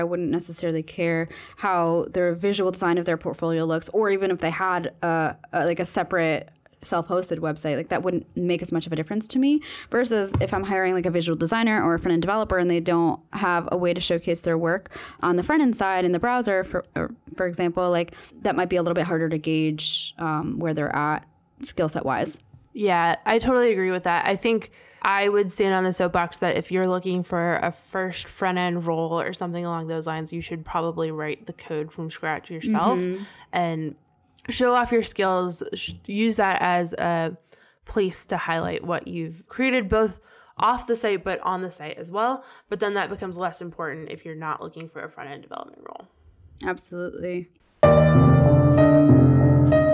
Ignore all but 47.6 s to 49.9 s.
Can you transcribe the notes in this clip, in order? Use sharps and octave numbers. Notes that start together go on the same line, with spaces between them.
D#2 D5
F1
D3
D3 D#5
F1
D3
D#5